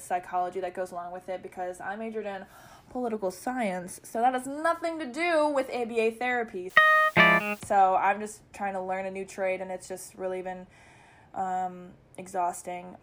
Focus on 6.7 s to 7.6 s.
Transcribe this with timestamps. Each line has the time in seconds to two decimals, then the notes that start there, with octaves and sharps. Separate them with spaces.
6.77 D#5
7.17 F3 G#3 E4 D5
7.40 G#3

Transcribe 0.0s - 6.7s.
psychology that goes along with it because I majored in political science, so that has nothing to do with ABA therapy.